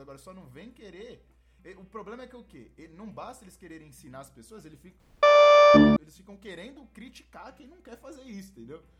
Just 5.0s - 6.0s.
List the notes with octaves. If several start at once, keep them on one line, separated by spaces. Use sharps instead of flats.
D5
D2